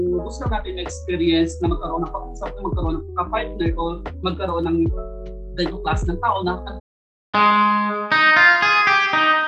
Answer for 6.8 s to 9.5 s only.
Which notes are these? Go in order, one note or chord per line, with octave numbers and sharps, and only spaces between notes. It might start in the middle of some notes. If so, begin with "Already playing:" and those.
G#3
D#4
F4
G#4
G4
D#4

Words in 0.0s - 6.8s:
gusto natin experience na magkaroon ng pag-usap, magkaroon ng ka-partner o magkaroon ng ganyung class ng tao na